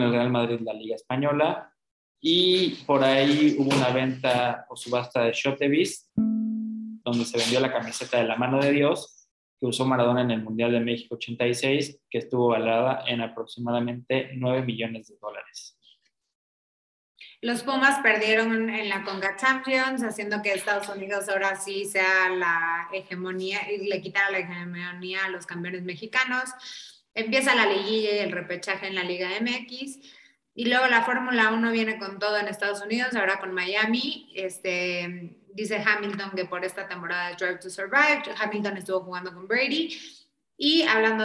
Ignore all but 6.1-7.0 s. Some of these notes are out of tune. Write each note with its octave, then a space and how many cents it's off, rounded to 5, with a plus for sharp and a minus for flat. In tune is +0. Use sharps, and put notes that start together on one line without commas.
A3 +0 C4 +0